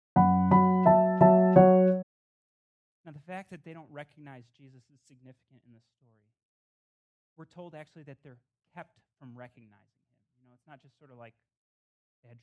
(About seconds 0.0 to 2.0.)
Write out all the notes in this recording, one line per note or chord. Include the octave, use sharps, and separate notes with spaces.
F#2 F#5 B5
F#3 F#5 B5
F#3 E5 A5
F#3 E5 A5
F#3 C#5 F#5